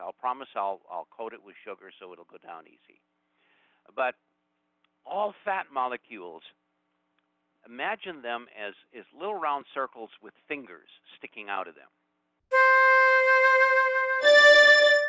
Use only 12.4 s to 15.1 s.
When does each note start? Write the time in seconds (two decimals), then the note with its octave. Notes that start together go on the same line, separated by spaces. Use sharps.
12.52 C5
14.24 D5 A6